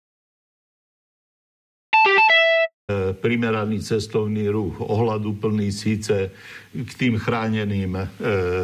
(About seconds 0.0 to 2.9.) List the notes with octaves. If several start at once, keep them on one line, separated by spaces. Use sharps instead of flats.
A5
G4
A5
E5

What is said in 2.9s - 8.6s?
primeraný cestovný ruch, ohľadu plný síce k tým chráneným e,